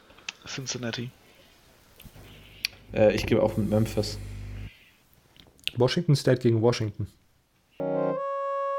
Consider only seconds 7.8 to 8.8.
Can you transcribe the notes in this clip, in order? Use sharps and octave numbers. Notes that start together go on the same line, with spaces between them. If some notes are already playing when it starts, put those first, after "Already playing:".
Already playing: D#3 F#3 C#4
C5
C#5